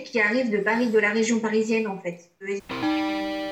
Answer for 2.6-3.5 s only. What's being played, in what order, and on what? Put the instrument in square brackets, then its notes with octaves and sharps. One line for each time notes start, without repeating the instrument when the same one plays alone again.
[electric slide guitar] C4 E4 A#4
[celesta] D#4 [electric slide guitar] D5 G5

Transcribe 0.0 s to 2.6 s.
qui arrivent de Paris, de la région parisienne en fait. Ils